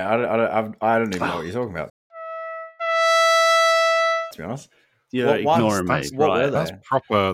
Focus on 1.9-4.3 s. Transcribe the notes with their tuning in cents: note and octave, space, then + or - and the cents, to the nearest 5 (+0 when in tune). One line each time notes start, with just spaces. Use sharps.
E5 -20
E5 +0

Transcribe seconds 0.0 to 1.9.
I don't, I don't, I don't even know what you're talking about.